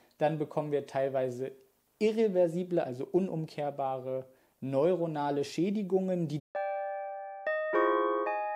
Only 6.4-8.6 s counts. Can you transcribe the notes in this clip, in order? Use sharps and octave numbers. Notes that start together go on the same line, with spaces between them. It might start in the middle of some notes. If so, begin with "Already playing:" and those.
D5 G5
D#5
E4 F4 G#4 C5 C#6
D#5 G#5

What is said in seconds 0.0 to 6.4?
dann bekommen wir teilweise irreversible, also unumkehrbare neuronale Schädigungen, die